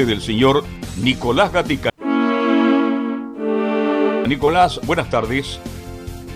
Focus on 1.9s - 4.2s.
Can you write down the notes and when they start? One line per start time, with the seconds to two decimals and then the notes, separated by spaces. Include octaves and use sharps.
2.00 A#3 C#4 E4
3.37 A3 D4 G4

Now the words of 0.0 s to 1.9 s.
del señor Nicolás Gatica.